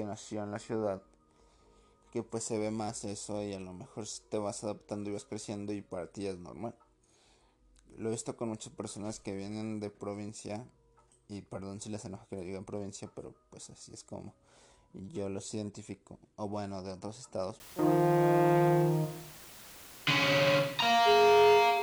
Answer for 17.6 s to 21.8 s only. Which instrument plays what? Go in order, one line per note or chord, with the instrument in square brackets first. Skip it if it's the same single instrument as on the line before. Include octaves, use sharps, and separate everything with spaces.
[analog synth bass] D#3 [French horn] F3
[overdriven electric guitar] D3 C#4
F5 A#5
[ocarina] G#4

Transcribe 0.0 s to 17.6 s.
nació en la ciudad, que pues se ve más eso y a lo mejor te vas adaptando y vas creciendo y para ti es normal. Lo he visto con muchas personas que vienen de provincia y perdón si les enoja que le digan provincia, pero pues así es como yo los identifico, o bueno, de otros estados